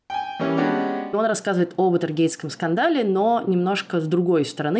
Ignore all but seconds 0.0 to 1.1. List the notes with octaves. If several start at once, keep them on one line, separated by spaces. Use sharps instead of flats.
G5 G#5
E3 G3 A#3 C#4
G#3 B3 C#4 D4 F#4 G4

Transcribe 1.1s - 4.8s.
он рассказывает об Этергейтском скандале, но немножко с другой стороны,